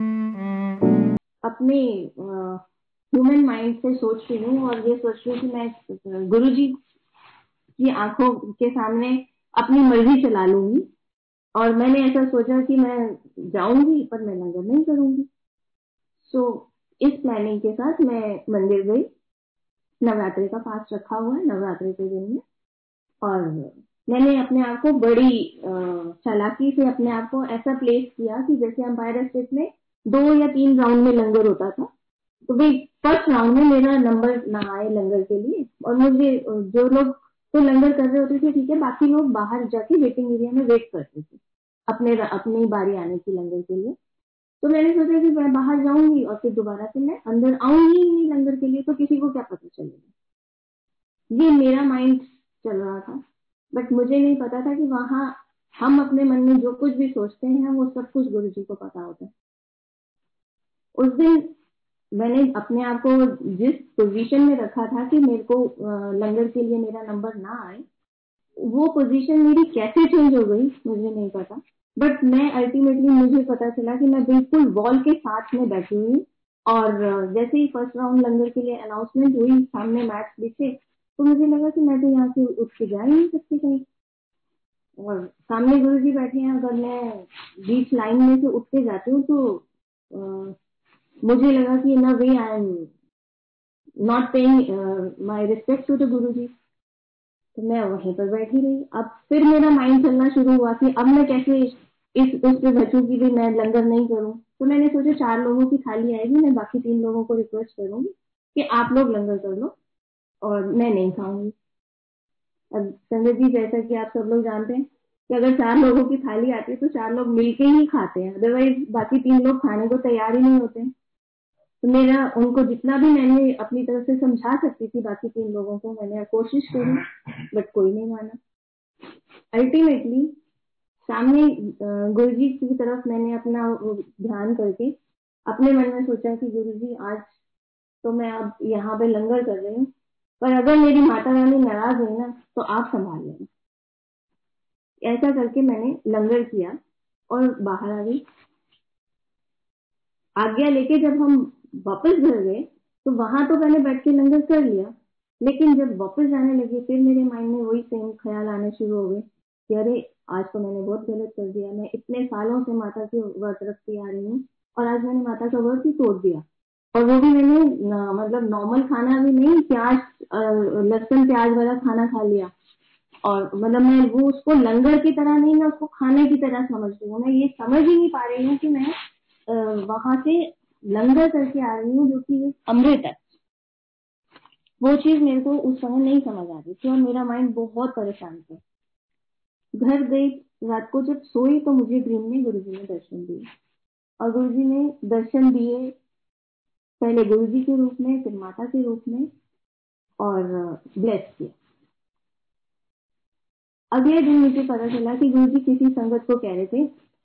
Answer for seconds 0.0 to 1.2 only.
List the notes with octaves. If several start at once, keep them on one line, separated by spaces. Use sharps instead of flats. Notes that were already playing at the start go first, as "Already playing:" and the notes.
Already playing: A3
G3
B2 F#3 G#3 A3 D4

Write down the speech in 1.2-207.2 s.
अपने ह्यूमन माइंड से सोच रही हूँ और ये सोच रही हूँ कि मैं गुरु जी की आँखों के सामने अपनी मर्ज़ी चला लूँगी। और मैंने ऐसा सोचा कि मैं जाऊँगी पर मैं नगर नहीं करूँगी। सो so, इस प्लानिंग के साथ मैं मंदिर गई। नवरात्रि का पास रखा हुआ है, नवरात्रि के दिन में। और मैंने अपने आप को बड़ी चालाकी से अपने आप को ऐसा प्लेस किया कि जैसे अंपायर स्टेट में दो या तीन राउंड में लंगर होता था। तो भाई फ़र्स्ट राउंड में मेरा नंबर ना आए लंगर के लिए। और मुझे जो लोग तो लंगर कर रहे होते थे, ठीक है, बाकी लोग बाहर जाके वेटिंग एरिया में वेट करते थे। अपने, अपनी बारी आने की लंगर के लिए। तो मैंने सोचा कि मैं बाहर जाऊँगी और फिर दोबारा से मैं अंदर आऊँगी ही नहीं लंगर के लिए तो किसी को क्या पता चलेगा? ये मेरा माइंड चल रहा था बट मुझे नहीं पता था कि वहाँ हम अपने मन में जो कुछ भी सोचते हैं, वो सब कुछ गुरु जी को पता होता है। उस दिन मैंने अपने आप को जिस पोजीशन में रखा था कि मेरे को लंगर के लिए मेरा नंबर ना आए, वो पोजीशन मेरी कैसे चेंज हो गई, मुझे नहीं पता। बट मैं अल्टीमेटली मुझे पता चला कि मैं बिल्कुल वॉल के साथ में बैठी हुई और जैसे ही फ़र्स्ट राउंड लंगर के लिए अनाउंसमेंट हुई सामने मैच दिखे तो मुझे लगा कि मैं तो यहाँ से उठ के जा ही नहीं सकती कहीं। और सामने गुरु जी बैठे हैं अगर मैं बीच लाइन में से उठ के जाती हूँ तो आ, मुझे लगा कि ना way I am not paying my respect to the Guru ji. तो मैं वहीं पर बैठी रही। अब फिर मेरा माइंड चलना शुरू हुआ कि अब मैं कैसे इस, उस पे बचू की भी मैं लंगर नहीं करूँ। तो मैंने सोचा चार लोगों की थाली आएगी, मैं बाकी तीन लोगों को रिक्वेस्ट करूँगी कि आप लोग लंगर कर लो और मैं नहीं खाऊँगी। अब संगत जी, जैसा कि आप सब लोग जानते हैं कि अगर चार लोगों की थाली आती है तो चार लोग मिलके ही खाते हैं। अदरवाइज़ बाकी तीन लोग खाने को तैयार ही नहीं होते। तो मेरा, उनको जितना भी मैंने अपनी तरफ़ से समझा सकती थी बाकी तीन लोगों को, मैंने कोशिश करी बट कोई नहीं माना। अल्टीमेटली सामने गुरु जी की तरफ़ मैंने अपना ध्यान करके अपने मन में सोचा कि गुरु जी आज तो मैं अब यहाँ पे लंगर कर रही हूँ। पर अगर मेरी माता रानी नाराज़ हुई ना तो आप संभाल लेना ऐसा करके मैंने लंगर किया और बाहर आ गई। आज्ञा लेके जब हम वापस घर गए तो वहाँ तो मैंने बैठ के लंगर कर लिया। लेकिन जब वापस जाने लगे, फिर मेरे माइंड में वही सेम ख्याल आने शुरू हो गए कि अरे आज तो मैंने बहुत गलत कर दिया। मैं इतने सालों से माता की व्रत रखती आ रही हूँ और आज मैंने माता का वर्क ही तोड़ दिया। और वो भी मैंने मतलब नॉर्मल खाना भी नहीं, प्याज लहसुन प्याज वाला खाना खा लिया। और मतलब मैं वो उसको लंगर की तरह नहीं, मैं उसको खाने की तरह समझ रही हूँ। मैं ये समझ ही नहीं पा रही हूँ कि मैं वहाँ से लंगर करके आ रही हूँ जो कि अमृत है। वो चीज़ मेरे को उस समय नहीं समझ आ रही थी और मेरा माइंड बहुत परेशान था। घर गई, रात को जब सोई तो मुझे ड्रीम में गुरु जी ने दर्शन दिए। और गुरु जी ने दर्शन दिए पहले गुरु जी के रूप में, फिर माता के रूप में और ब्लेस किया। अगले दिन मुझे पता चला कि गुरु जी किसी संगत को कह रहे थे